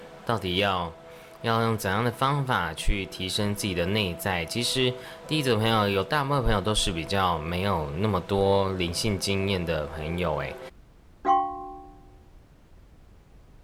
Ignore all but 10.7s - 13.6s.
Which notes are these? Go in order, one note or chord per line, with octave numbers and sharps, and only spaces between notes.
D4 F#4 F5 G5 C6 C#6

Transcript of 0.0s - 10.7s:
到底要要用怎样的方法去提升自己的内在。其实第一组朋友有大部分朋友都是比较没有那么多灵性经验的朋友，诶，